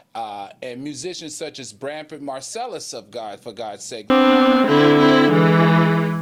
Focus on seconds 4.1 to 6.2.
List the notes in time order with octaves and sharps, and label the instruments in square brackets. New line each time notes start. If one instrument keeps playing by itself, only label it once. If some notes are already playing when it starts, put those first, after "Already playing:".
Already playing: [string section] B3 D4 [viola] C4
[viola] D3 [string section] C4 E4
[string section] C4 E4
E3 G#3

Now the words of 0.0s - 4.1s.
uh, and musicians such as Branford Marsalis of God, for God's sake.